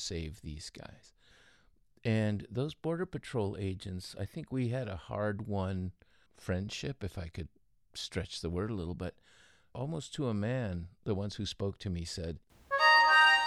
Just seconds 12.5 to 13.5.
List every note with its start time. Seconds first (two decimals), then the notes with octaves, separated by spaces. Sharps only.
12.72 C#5
12.79 D#5 A#5
13.09 G5 A#5